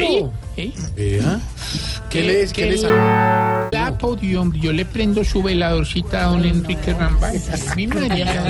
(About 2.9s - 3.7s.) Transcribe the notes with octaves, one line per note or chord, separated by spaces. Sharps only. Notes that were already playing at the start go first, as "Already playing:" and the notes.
Already playing: A2 F#3 A4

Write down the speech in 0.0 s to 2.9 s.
Sí, ¿Eh? ¿Qué Que- le- qué que le salió?